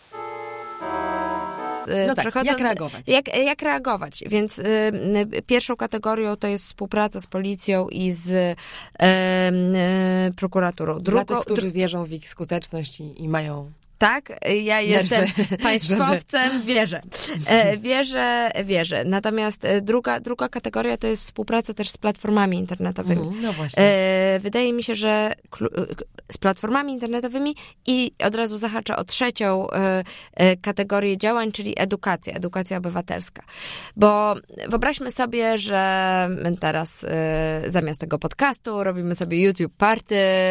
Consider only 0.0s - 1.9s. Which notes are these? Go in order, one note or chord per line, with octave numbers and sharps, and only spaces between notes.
A#2 G#4 A4
D#2 F#3 D#4 E4
B3 D#4 A4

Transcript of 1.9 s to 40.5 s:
Y, No tak, przechodząc jak reagować? Jak, jak reagować? Więc y, y, pierwszą kategorią to jest współpraca z policją i z y, prokuraturą. Dla Drugą, tych, którzy wierzą w ich skuteczność i, i mają tak, ja jestem Nerwy, państwowcem, wierzę. E, wierzę, wierzę. Natomiast e, druga, druga kategoria to jest współpraca też z platformami internetowymi. Mhm, no właśnie. E, wydaje mi się, że z platformami internetowymi i od razu zahaczę o trzecią kategorię działań, czyli edukacja, edukacja obywatelska. Bo wyobraźmy sobie, że my teraz zamiast tego podcastu robimy sobie YouTube Party,